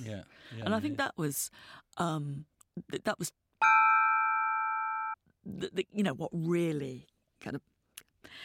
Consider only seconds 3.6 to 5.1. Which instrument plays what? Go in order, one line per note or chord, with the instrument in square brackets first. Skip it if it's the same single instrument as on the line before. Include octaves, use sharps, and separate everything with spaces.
[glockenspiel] A5 E6 F6 G6 D7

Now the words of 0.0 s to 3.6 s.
Yeah, yeah, and I think yeah. that was, um, th- that was,